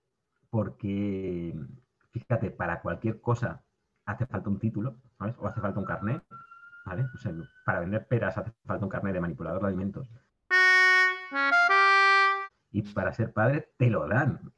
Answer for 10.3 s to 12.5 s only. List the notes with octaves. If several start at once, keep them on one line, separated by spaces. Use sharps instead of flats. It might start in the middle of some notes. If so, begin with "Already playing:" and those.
F#4
C#4
F5
G4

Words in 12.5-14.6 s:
Y para ser padre te lo dan.